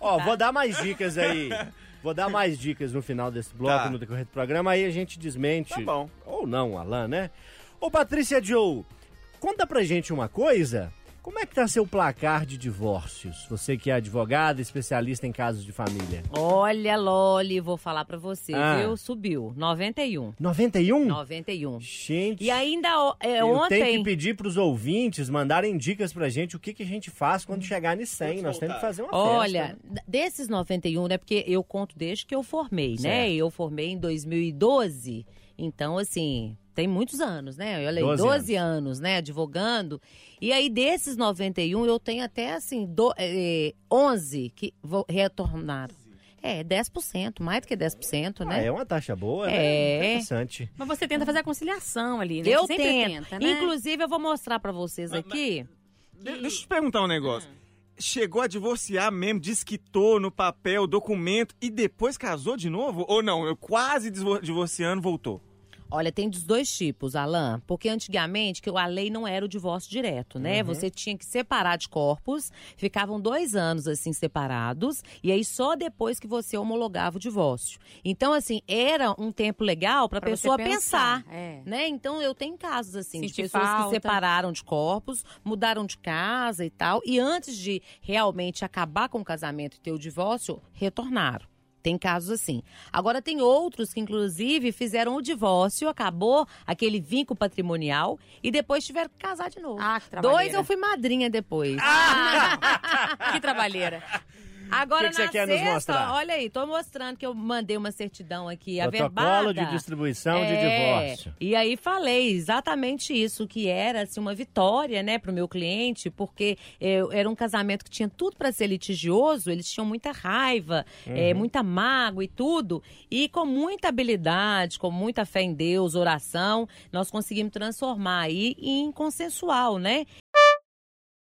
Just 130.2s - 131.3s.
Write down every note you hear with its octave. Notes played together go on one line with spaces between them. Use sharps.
D5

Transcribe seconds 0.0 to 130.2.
Ó, tá. vou dar mais dicas aí. Vou dar mais dicas no final desse bloco, Tá. no decorrer do programa, aí a gente desmente. Tá bom. Ou não, Alan, né? Ô, Patrícia Joe, conta pra gente uma coisa. Como é que tá seu placar de divórcios? Você que é advogada, especialista em casos de família. Olha, Loli, vou falar pra você, Ah. viu? Subiu. 91. 91? 91. Gente. E ainda é, eu ontem. tenho que pedir pros ouvintes mandarem dicas pra gente o que, que a gente faz quando chegar nisso 100. Nós temos que fazer uma Olha, festa. né? desses 91, né? Porque eu conto desde que eu formei, né? Certo. Eu formei em 2012. Então, assim, tem muitos anos, né? Olha aí, 12 12, anos. né? Advogando. E aí, desses 91, eu tenho até, assim, do, eh, 11 que vo- retornaram. É, 10%, mais do que 10%, Ah, né? é uma taxa boa, né? É. Interessante. Mas você tenta fazer a conciliação ali, né? Eu Você sempre tento. tenta, né? Inclusive, eu vou mostrar pra vocês aqui. De- deixa eu te perguntar um negócio. Chegou a divorciar mesmo, desquitou no papel, documento e depois casou de novo? Ou não? Eu quase divorciando, voltou. Olha, tem dos dois tipos, Alain. Porque antigamente, que a lei não era o divórcio direto, né? Você tinha que separar de corpos, ficavam dois anos assim separados, e aí só depois que você homologava o divórcio. Então, assim, era um tempo legal pra Pra você pessoa pensar, pensar, é. né? Então, eu tenho casos assim de Sentir pessoas que falta. separaram de corpos, mudaram de casa e tal, e antes de realmente acabar com o casamento e ter o divórcio, retornaram. Tem casos assim. Agora tem outros que, inclusive, fizeram o divórcio, acabou aquele vínculo patrimonial e depois tiveram que casar de novo. Ah, que. Dois eu fui madrinha depois. que trabalheira. Agora que que você na quer nos sexta, mostrar? olha aí, tô mostrando que eu mandei uma certidão aqui, Protocolo averbada. de distribuição de É, divórcio. E aí falei exatamente isso, que era assim, uma vitória, né, pro meu cliente, porque é, era um casamento que tinha tudo para ser litigioso, eles tinham muita raiva, é, Uhum. muita mágoa e tudo, e com muita habilidade, com muita fé em Deus, oração, nós conseguimos transformar aí em consensual, né?